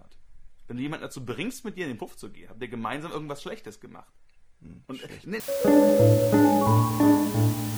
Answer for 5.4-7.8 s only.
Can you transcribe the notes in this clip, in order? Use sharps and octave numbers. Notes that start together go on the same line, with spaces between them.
C#5
B4
G#3 D4 C#5
B4
C#5
A2 B4
C#5
G#3 D4
G#5
C#6
A2 B5
G#3 D4
A2